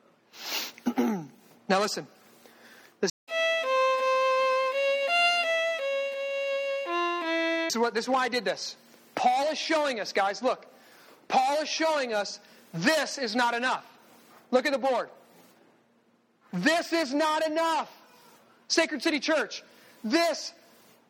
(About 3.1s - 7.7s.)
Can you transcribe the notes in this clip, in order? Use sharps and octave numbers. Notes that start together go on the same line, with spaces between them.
E5
C5
C5
C#5
F5
E5
C#5
C#5
F4
E4